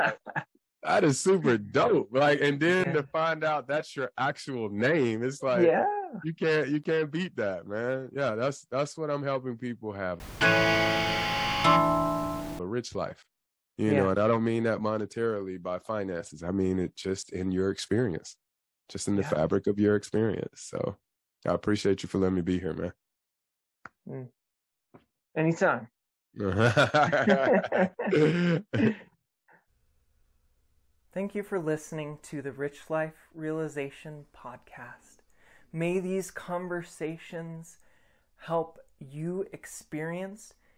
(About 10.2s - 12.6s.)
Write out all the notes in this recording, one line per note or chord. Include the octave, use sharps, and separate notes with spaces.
A2 E3 F3 C#4 E5 F#6 G#6 D#7
E3 D4 C6 E6